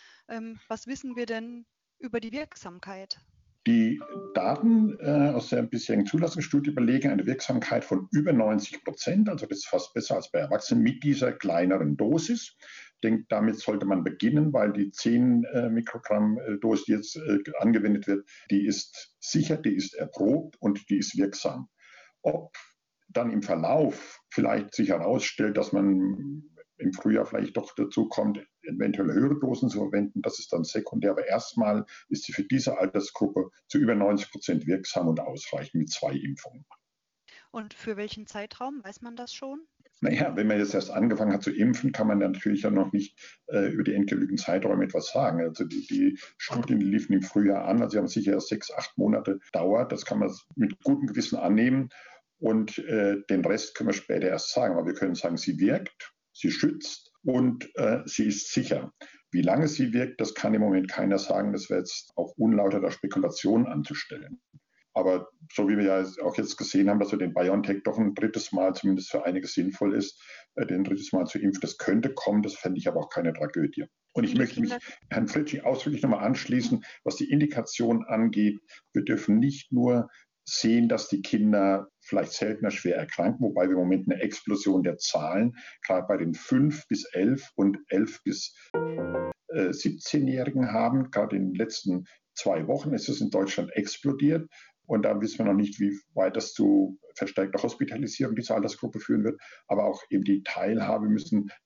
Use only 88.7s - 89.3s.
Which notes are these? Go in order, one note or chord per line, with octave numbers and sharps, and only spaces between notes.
E3 A#4
F2 C5
C5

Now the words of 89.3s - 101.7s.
äh, 17-Jährigen haben. Gerade in den letzten zwei Wochen ist es in Deutschland explodiert. Und da wissen wir noch nicht, wie weit das zu verstärkter Hospitalisierung dieser Altersgruppe führen wird. Aber auch eben die Teilhabe müssen